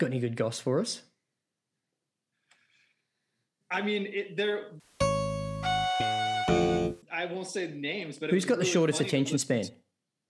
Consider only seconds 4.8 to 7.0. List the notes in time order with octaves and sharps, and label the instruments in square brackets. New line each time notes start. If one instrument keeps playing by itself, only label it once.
[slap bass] G#1 [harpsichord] C#5
[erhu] F#5
[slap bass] A2
[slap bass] A1 D3 [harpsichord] F2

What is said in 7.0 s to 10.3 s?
I won't say names, but it Who's was got the shortest attention listen span?